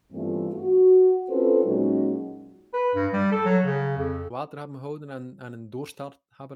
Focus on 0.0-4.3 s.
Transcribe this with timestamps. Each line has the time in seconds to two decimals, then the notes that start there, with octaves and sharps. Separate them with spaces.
0.12 G2 E3 A3 B3 C4 F4
0.53 F#4
1.29 C4 C#4 F4 A4 B4 C5
1.63 A#2 F#3 G#3 C#4 D#4 F#4
2.73 B4
2.95 G2
3.13 G3
3.32 A4
3.45 F#3
3.65 C#3
3.97 F2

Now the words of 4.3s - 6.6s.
water hebben gehouden en, en een doorstart hebben